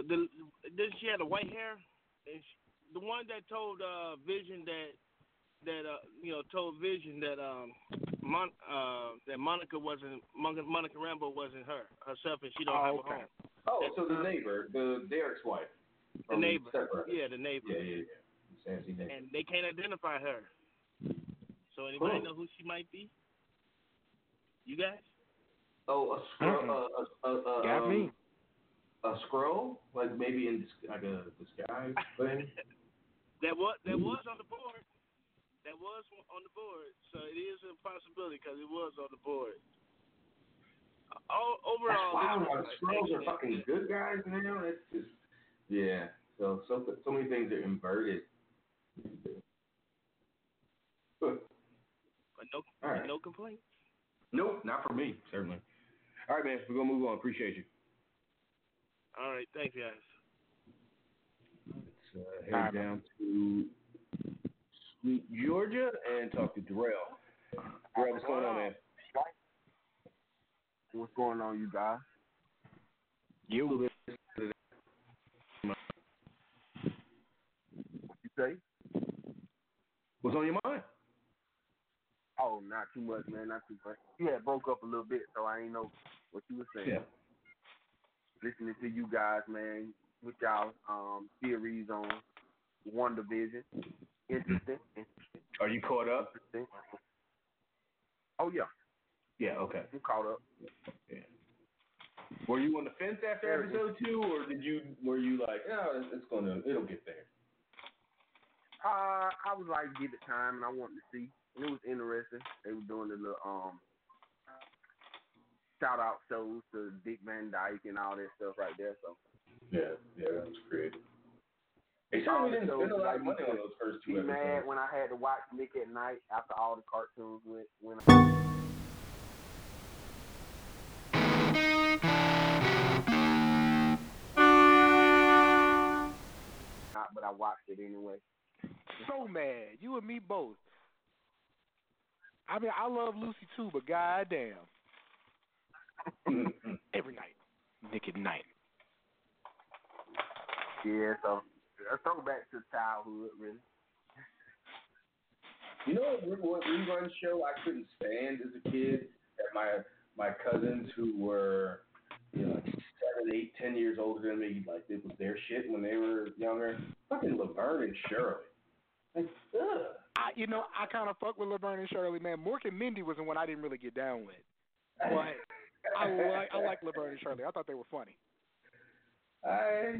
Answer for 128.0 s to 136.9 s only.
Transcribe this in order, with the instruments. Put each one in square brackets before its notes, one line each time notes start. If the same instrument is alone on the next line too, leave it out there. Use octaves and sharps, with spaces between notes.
[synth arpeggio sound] C2 G2 D#3 B3 C#6 A6
[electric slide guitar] D#3 E3 G#3 A3 B3
D#4
E3 D4
C3 F3 F#4 G4
A#3 D#4
[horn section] D4 F#4